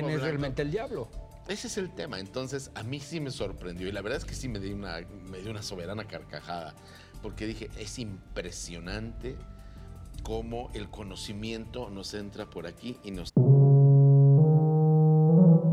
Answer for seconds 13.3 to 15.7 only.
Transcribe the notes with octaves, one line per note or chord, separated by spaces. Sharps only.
B2
C#3
D#3
E3
F#3
E3